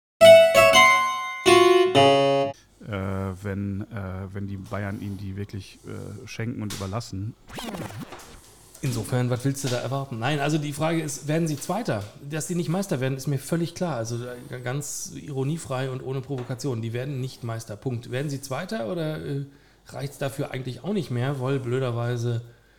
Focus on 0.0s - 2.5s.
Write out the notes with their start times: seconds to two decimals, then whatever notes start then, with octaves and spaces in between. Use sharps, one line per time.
0.21 E5 F#5
0.55 C#5 E5
0.73 F#5 C6
1.46 F4 F#4
1.95 C#3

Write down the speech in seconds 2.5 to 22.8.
äh, wenn, äh, wenn die Bayern ihnen die wirklich äh, schenken und überlassen. Insofern, was willst du da erwarten? Nein, also die Frage ist, werden sie Zweiter? Dass die nicht Meister werden, ist mir völlig klar. Also äh, ganz ironiefrei und ohne Provokation. Die werden nicht Meister. Punkt. Werden sie Zweiter oder äh, reicht es dafür eigentlich auch nicht mehr, weil blöderweise